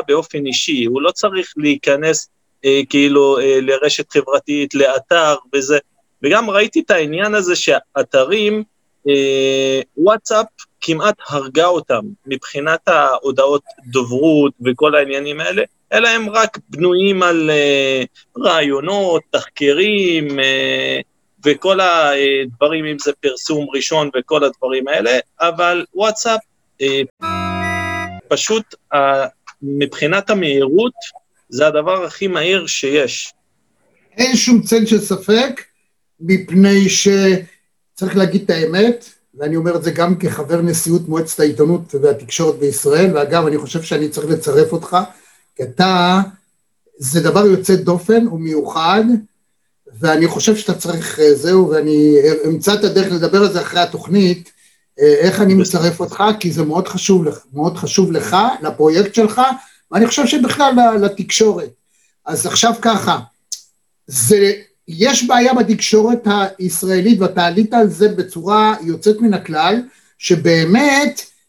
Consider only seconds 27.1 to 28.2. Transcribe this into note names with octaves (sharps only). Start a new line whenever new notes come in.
F#2 E4 F5 D#6 E6
B6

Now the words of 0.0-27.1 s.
באופן אישי, הוא לא צריך להיכנס אה, כאילו אה, לרשת חברתית, לאתר וזה, וגם ראיתי את העניין הזה שאתרים, אה, וואטסאפ כמעט הרגה אותם מבחינת ההודעות דוברות וכל העניינים האלה, אלא הם רק בנויים על אה, רעיונות, תחקירים, אה, וכל הדברים, אם זה פרסום ראשון וכל הדברים האלה, אבל וואטסאפ אה,